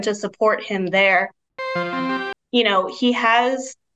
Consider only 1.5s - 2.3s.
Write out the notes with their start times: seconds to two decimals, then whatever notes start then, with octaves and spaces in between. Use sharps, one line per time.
1.59 C5
1.75 F3
1.93 C4
2.09 G4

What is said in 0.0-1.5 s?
to support him there.